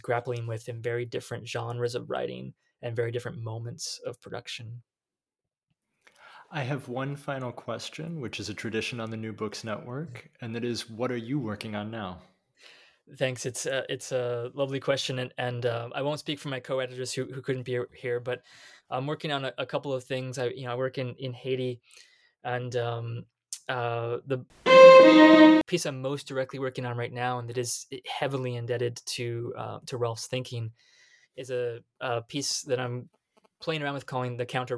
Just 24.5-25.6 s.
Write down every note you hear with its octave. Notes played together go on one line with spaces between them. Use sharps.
C5
D#4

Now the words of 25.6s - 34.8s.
piece I'm most directly working on right now, and that is heavily indebted to uh, to Rolph's thinking, is a, a piece that I'm playing around with calling the counter